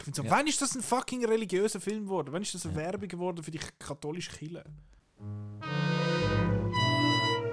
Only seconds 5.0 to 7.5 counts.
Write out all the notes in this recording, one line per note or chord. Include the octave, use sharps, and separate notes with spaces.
G#2
D3 F3 D#4 B4
A1 G#2
G#2 B2 D4 E4 E5 B5
A2 A#4